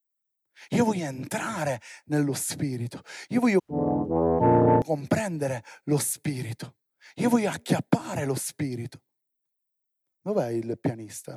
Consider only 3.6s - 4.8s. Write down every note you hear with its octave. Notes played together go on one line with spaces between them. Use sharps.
E2 G#2 D3
E2
F2 A#2 D3 C#4 D#5 A5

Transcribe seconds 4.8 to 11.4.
comprendere lo spirito, io voglio acchiappare lo spirito. Dov'è il pianista?